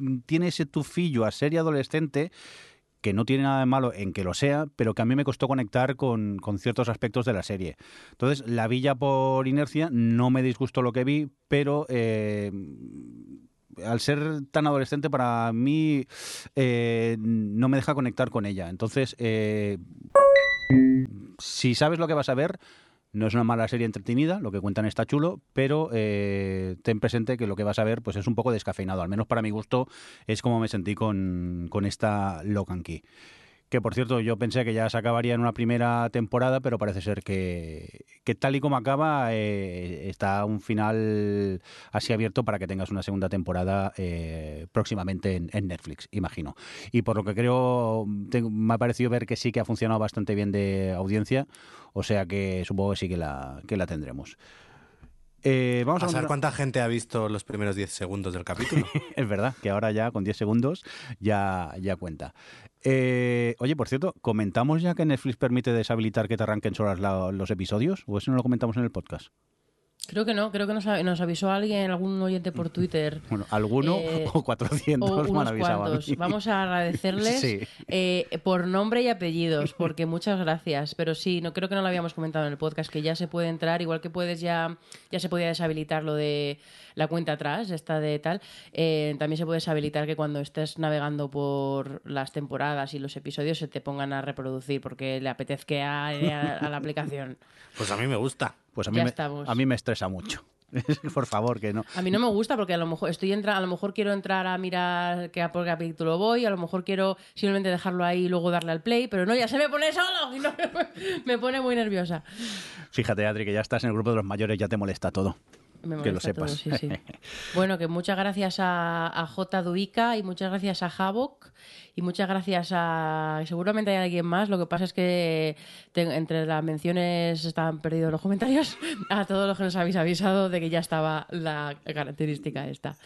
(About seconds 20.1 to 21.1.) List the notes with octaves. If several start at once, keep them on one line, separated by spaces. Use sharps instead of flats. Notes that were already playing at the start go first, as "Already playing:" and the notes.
C#5
B6
C3